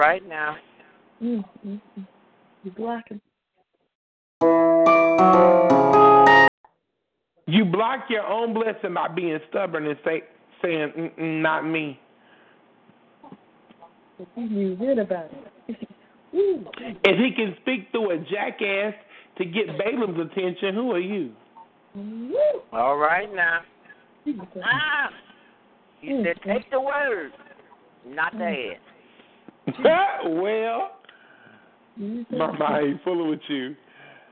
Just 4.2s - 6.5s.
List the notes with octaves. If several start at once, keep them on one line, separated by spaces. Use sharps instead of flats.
E3
D6
F#3
F3
C#3
G#4
A#5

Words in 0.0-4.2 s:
right now. Mm. Mm. Mm. You block it.